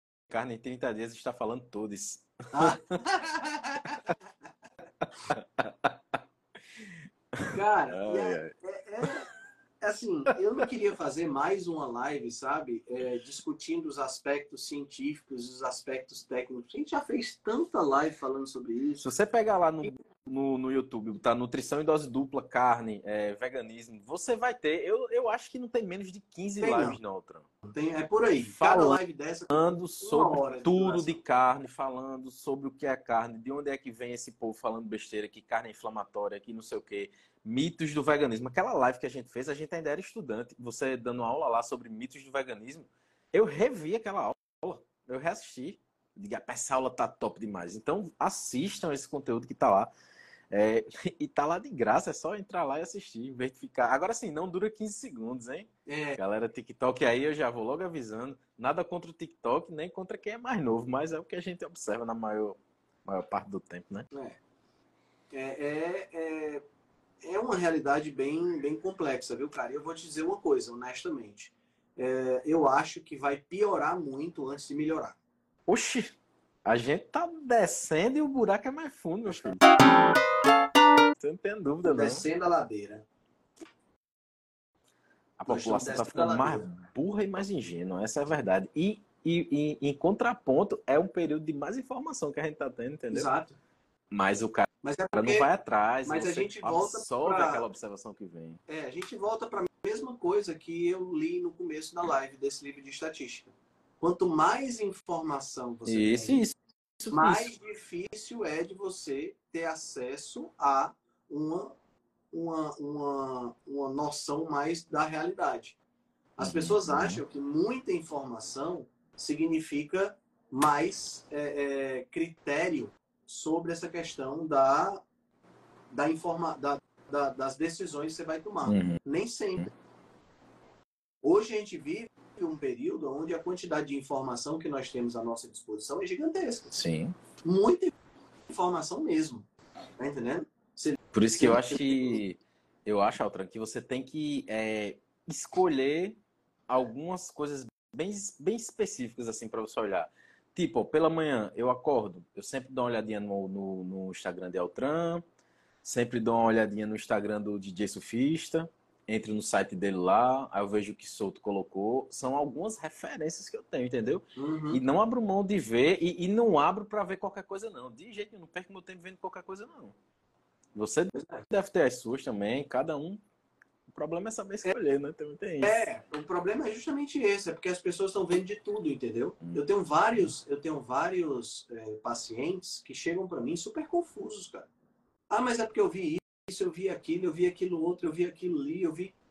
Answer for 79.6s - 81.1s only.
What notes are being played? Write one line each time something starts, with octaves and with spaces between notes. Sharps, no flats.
C#4 E4 F#4 D#5 F5 G5
E3 F3 G3 A3 C4 C#4
B4 C5 D#5
C#4 A4 F5
D4 B4 A#5
A#4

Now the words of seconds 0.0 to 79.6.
carne em 30 dias está falando todos. Ah. Cara, e Ai, é- ai. É assim, eu não queria fazer mais uma live, sabe? É, discutindo os aspectos científicos, os aspectos técnicos. A gente já fez tanta live falando sobre Se isso. você pegar lá no, no, no YouTube, tá? Nutrição em dose dupla, carne, é, veganismo, você vai ter. Eu, eu acho que não tem menos de 15 Tem, lives, não, Tran. Tem, é por aí. Cada Falando. live dessa. Falando sobre de tudo duração. de carne, falando sobre o que é carne, de onde é que vem esse povo falando besteira, que carne é inflamatória, que não sei o quê. Mitos do veganismo. Aquela live que a gente fez, a gente ainda era estudante. Você dando aula lá sobre mitos do veganismo. Eu revi aquela aula. Eu reassisti. Diga, essa aula tá top demais. Então, assistam esse conteúdo que tá lá. É, e tá lá de graça, é só entrar lá e assistir, verificar. Agora sim, não dura 15 segundos, hein? É, Galera, TikTok aí, eu já vou logo avisando. Nada contra o TikTok, nem contra quem é mais novo, mas é o que a gente observa na maior, maior parte do tempo, né? é, é, é, é uma realidade bem, bem complexa, viu, cara? E eu vou te dizer uma coisa, honestamente. É, eu acho que vai piorar muito antes de melhorar. Oxi, a gente tá descendo e o buraco é mais fundo, meu filho.